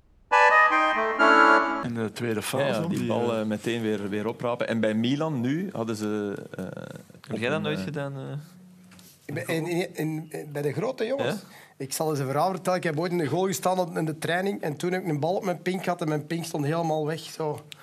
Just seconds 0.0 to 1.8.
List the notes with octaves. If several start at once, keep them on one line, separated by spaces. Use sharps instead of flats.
B4 D5 G#5 A5 B5
D#5
D#4 G5 C6
A3
A3 C#4 D4 E4 C#5 F6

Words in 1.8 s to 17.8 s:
in de tweede fase. Ja, ja, die Die, bal eh, eh, meteen weer, weer oprapen. En bij Milan nu hadden ze... eh, Heb jij dat een, nooit gedaan? eh? In, in, in- in- bij de grote jongens. Ja? Ik zal eens een verhaal vertellen. Ik heb ooit in de goal gestaan op- in de training. En toen heb ik een bal op mijn pink gehad en mijn pink stond helemaal weg. Zo.